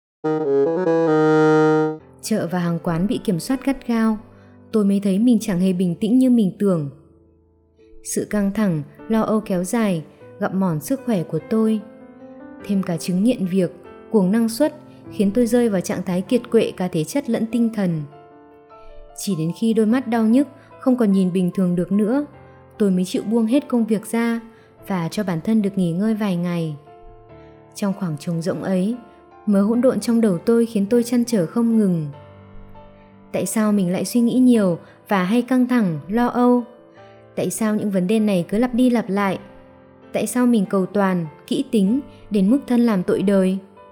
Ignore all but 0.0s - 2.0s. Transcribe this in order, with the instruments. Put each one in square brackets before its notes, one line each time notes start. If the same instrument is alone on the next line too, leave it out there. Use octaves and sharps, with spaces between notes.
[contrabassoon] D#3
D#3
C#3
E3
F#3
E3
D#3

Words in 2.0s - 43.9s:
chợ và hàng quán bị kiểm soát gắt gao, tôi mới thấy mình chẳng hề bình tĩnh như mình tưởng. Sự căng thẳng, lo âu kéo dài, gặm mòn sức khỏe của tôi. Thêm cả chứng nghiện việc, cuồng năng suất khiến tôi rơi vào trạng thái kiệt quệ cả thể chất lẫn tinh thần. Chỉ đến khi đôi mắt đau nhức không còn nhìn bình thường được nữa, tôi mới chịu buông hết công việc ra và cho bản thân được nghỉ ngơi vài ngày. Trong khoảng trống rỗng ấy, mớ hỗn độn trong đầu tôi khiến tôi chăn trở không ngừng. Tại sao mình lại suy nghĩ nhiều và hay căng thẳng, lo âu? Tại sao những vấn đề này cứ lặp đi lặp lại? Tại sao mình cầu toàn, kỹ tính đến mức thân làm tội đời?